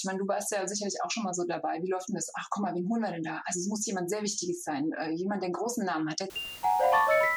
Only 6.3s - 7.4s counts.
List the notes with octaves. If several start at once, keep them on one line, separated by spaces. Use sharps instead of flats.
F7
F#5 G#5 A#5
C5 D5 F5 F#5 B5
A5 B5 C#6 D6 A6
C#5 D#5 E6 A6 C#7
B5 E6 B6